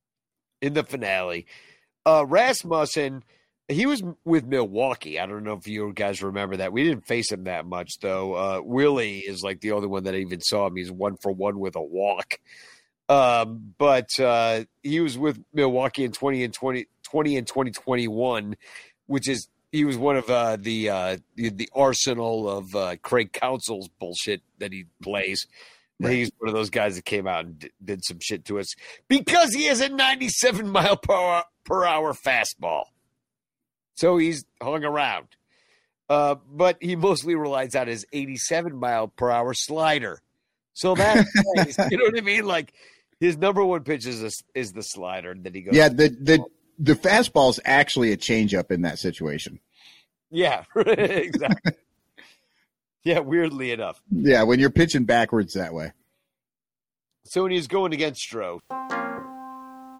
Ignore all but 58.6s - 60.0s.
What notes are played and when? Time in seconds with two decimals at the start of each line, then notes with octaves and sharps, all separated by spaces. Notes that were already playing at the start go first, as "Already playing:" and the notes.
58.70 C4
58.90 F3 A#3 C4 C#4 F4